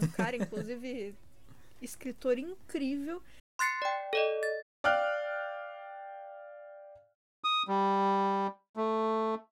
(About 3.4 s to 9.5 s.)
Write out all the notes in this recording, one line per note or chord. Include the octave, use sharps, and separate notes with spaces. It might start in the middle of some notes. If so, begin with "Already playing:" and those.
C6 F#6 A6 C7 C#7
D5 G5
A4 D5 D#5
A6
D5 F5 G5 F6 F#6
D#6
G3
A3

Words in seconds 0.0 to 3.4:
cara, inclusive escritor incrível,